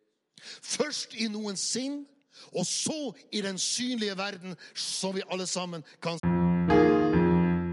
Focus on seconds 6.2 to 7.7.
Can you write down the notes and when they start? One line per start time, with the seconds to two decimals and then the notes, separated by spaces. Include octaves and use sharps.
6.23 F2
6.68 D#3 A#3 F4 G#4
7.13 F2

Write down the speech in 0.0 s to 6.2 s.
Først i noen sinn, og så i den synlige verden, så vi alle sammen kan